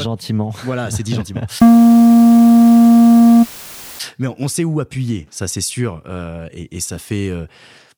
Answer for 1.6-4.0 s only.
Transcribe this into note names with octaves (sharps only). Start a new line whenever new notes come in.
A#3